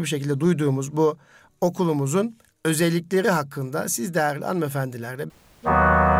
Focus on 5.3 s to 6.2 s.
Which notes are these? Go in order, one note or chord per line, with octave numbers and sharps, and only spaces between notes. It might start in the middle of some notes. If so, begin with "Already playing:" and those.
D#2 D#3 F#3 B3 F#4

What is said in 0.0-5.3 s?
bir şekilde duyduğumuz bu okulumuzun özellikleri hakkında siz değerli hanımefendilerle,